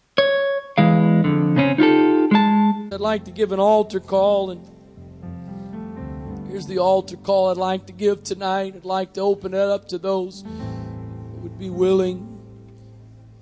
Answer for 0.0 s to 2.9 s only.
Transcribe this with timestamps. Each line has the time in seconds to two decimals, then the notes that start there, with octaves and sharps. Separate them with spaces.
0.18 C#5
0.78 E2 E3 G#3 F5
1.24 F2 D3
1.56 C#3 C4 C#4
1.78 D#4 F4 G4 A4
2.31 G#3 A5